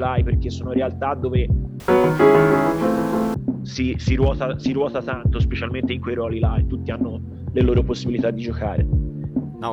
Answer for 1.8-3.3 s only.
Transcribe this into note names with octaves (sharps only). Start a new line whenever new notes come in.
F#3 B3
D#3
G#3 C#4 E4 G#4
D#3
G#3 C#4 E4 G#4
E3
A3 C4 F4
E3
A3 C4 F4